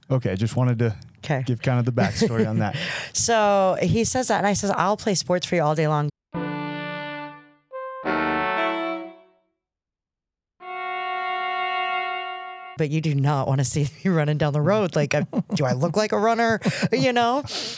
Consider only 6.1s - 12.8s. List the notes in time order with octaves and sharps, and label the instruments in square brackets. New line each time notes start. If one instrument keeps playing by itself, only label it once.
[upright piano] D3 B4 [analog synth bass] F3 [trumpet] D4
[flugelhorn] C5
[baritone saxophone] D#2 [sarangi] F#3 [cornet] A3 [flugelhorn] F#5
[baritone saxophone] E4
[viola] F#4 F5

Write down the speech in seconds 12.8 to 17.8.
but you do not want to see me running down the road. Like, I, do I look like a runner? You know?